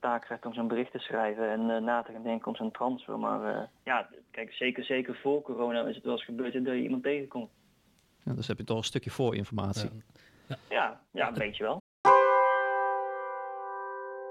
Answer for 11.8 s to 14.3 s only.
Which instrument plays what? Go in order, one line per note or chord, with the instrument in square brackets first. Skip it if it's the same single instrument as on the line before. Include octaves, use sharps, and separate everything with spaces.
[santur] G4 B4 C5